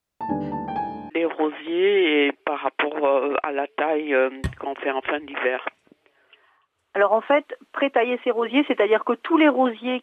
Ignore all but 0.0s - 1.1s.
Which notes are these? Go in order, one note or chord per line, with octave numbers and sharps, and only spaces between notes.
A5
D#2 D3 G3 B3 D4 G#5
A5
G5
G#5